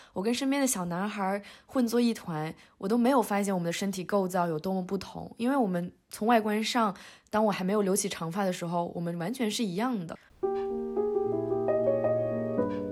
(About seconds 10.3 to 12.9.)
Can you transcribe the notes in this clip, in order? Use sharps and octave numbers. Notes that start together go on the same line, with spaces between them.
A#3 G4
A#3
A#3 G#4
G4
A#2
E4
A#3 G4
D#5
A#2
C#5
A#2 D#5
A#3
G2 B4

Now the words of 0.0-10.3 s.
我跟身边的小男孩混作一团，我都没有发现我们的身体构造有多么不同，因为我们从外观上，当我还没有留起长发的时候，我们完全是一样的。